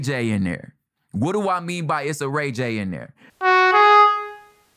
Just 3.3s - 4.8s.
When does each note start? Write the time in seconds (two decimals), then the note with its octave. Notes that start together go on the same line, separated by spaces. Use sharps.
3.43 F#4
3.73 G#4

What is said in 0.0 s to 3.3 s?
J in there. What do I mean by it's a Ray J in there?